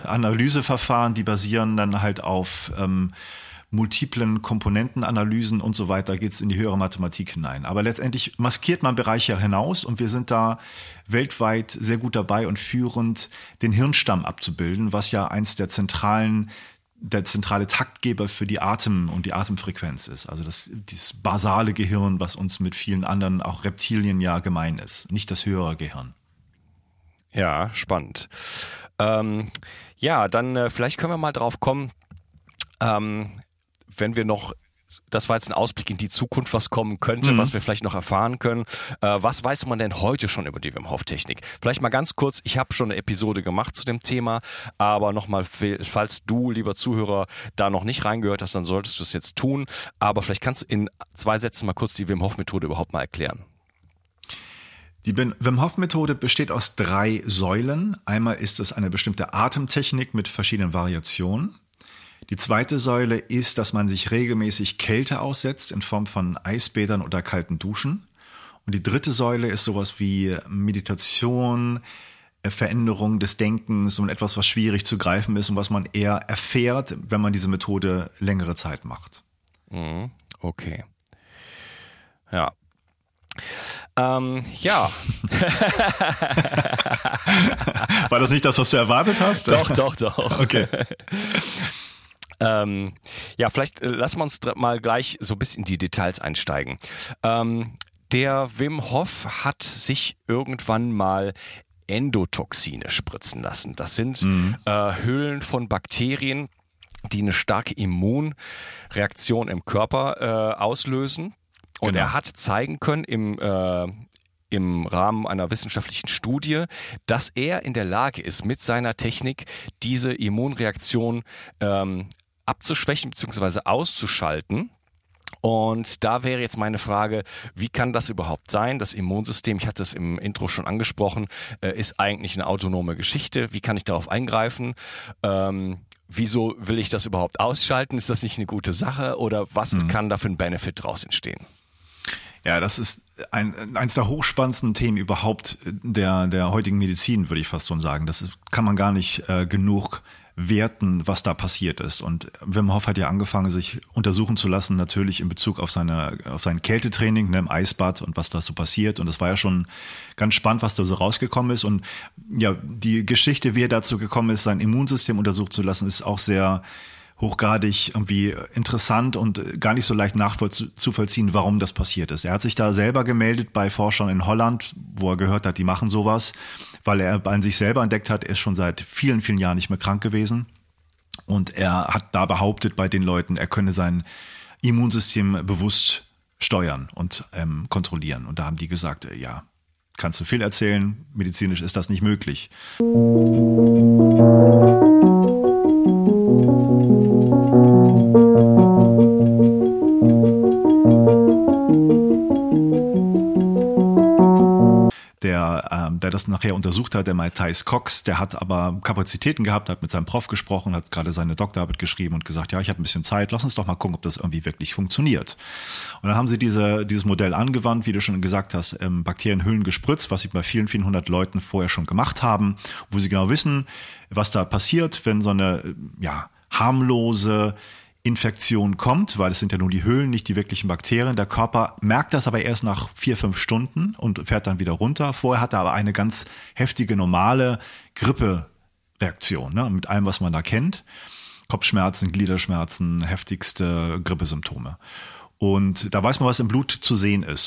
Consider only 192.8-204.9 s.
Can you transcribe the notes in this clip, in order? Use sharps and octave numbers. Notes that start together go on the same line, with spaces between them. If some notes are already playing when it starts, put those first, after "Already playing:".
Already playing: A#3
A#2
E4
A#2
A#3
A#2
E4
A#2
B3
F#4
D#4
F#3
B3
F#4
D#4
F#3
G#3
B2
C#4
B2
G#3
B2
C#4
B2
F#3
A#2
A#3
A#2
F#3
A#2
A#3
A#2
A#3
F#4
D#4
A#2
A#3
F#4
D#4
A#2
A#3
E4
C#4
D#3
A#3
E4
C#4
D#3
B3
F#3
E4
F#3
B3
F#3
E4
F#3
F#3
A#2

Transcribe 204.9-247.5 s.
der, ähm, der das nachher untersucht hat, der Matthias Cox, der hat aber Kapazitäten gehabt, hat mit seinem Prof gesprochen, hat gerade seine Doktorarbeit geschrieben und gesagt, ja, ich habe ein bisschen Zeit, lass uns doch mal gucken, ob das irgendwie wirklich funktioniert. Und dann haben sie diese, dieses Modell angewandt, wie du schon gesagt hast, ähm, Bakterienhüllen gespritzt, was sie bei vielen, vielen hundert Leuten vorher schon gemacht haben, wo sie genau wissen, was da passiert, wenn so eine, ja, harmlose Infektion kommt, weil es sind ja nur die Höhlen, nicht die wirklichen Bakterien. Der Körper merkt das aber erst nach vier, fünf Stunden und fährt dann wieder runter. Vorher hat er aber eine ganz heftige, normale Grippereaktion, ne, mit allem, was man da kennt. Kopfschmerzen, Gliederschmerzen, heftigste Grippesymptome. Und da weiß man, was im Blut zu sehen ist.